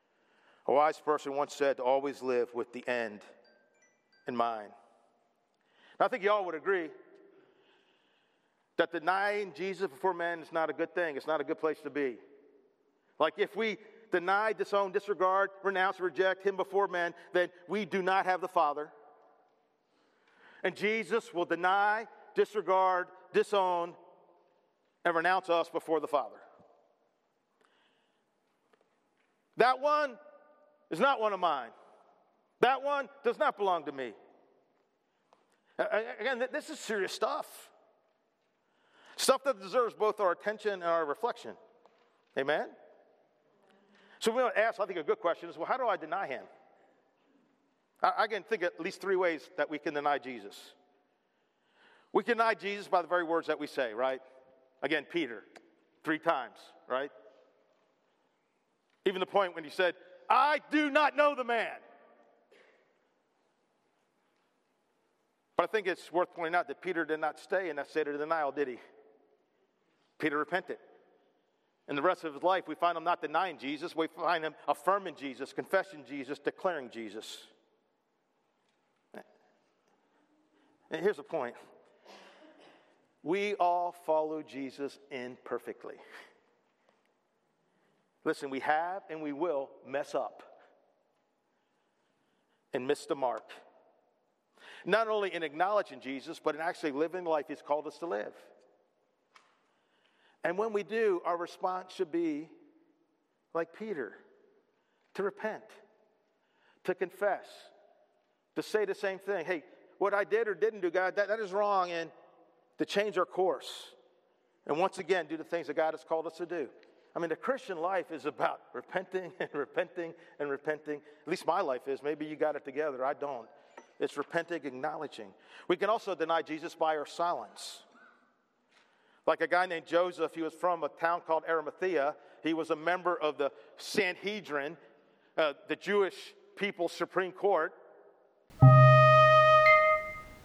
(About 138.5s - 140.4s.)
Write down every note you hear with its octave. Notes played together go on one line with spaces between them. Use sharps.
C3 D#5
C7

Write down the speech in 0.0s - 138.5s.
A wise person once said to always live with the end in mind. I think you all would agree that denying Jesus before men is not a good thing. It's not a good place to be. Like if we deny, disown, disregard, renounce, reject him before men, then we do not have the Father. And Jesus will deny, disregard, disown, and renounce us before the Father. That one is not one of mine. That one does not belong to me. Again, this is serious stuff. Stuff that deserves both our attention and our reflection. Amen? So we want to ask, I think a good question is well, how do I deny him? I, I can think at least three ways that we can deny Jesus. We can deny Jesus by the very words that we say, right? Again, Peter, three times, right? Even the point when he said, I do not know the man. But I think it's worth pointing out that Peter did not stay in that state of denial, did he? Peter repented. In the rest of his life, we find him not denying Jesus, we find him affirming Jesus, confessing Jesus, declaring Jesus. And here's the point we all follow Jesus imperfectly. Listen, we have and we will mess up and miss the mark. Not only in acknowledging Jesus, but in actually living the life He's called us to live. And when we do, our response should be like Peter to repent, to confess, to say the same thing. Hey, what I did or didn't do, God, that, that is wrong, and to change our course. And once again, do the things that God has called us to do. I mean, the Christian life is about repenting and repenting and repenting. At least my life is. Maybe you got it together. I don't. It's repenting, acknowledging. We can also deny Jesus by our silence. Like a guy named Joseph, he was from a town called Arimathea. He was a member of the Sanhedrin, uh, the Jewish people's Supreme Court.